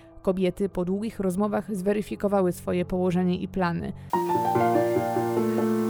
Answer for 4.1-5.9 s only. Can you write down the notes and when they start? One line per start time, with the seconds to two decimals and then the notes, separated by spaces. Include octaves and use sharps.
4.13 F3 A#5
4.29 A5
4.35 A#2
4.45 G5
4.55 A#2
4.60 F5
4.75 A#2 D5
4.96 A#2
5.16 A#2
5.37 A3
5.58 A3